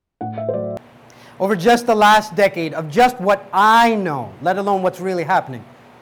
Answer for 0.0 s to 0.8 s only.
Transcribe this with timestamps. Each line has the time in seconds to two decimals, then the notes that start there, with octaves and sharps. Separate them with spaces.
0.21 A2 F#5
0.38 E5
0.49 C5
0.54 F#3 A3 D5